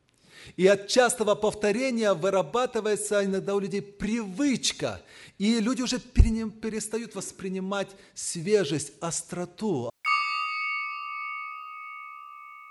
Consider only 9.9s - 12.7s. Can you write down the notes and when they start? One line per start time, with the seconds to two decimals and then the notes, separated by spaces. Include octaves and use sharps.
10.05 D6 D#6 C#7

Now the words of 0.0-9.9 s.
и от частого повторения вырабатывается иногда у людей привычка. И люди уже перестают воспринимать свежесть, остроту.